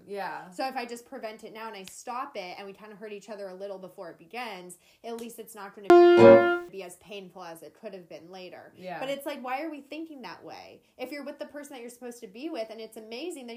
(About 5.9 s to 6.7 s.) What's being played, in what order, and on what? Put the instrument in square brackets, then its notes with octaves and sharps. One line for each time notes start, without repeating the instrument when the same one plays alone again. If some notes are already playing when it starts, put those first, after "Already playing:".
Already playing: [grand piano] F4
[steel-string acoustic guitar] A#2 G3 A#3 C#4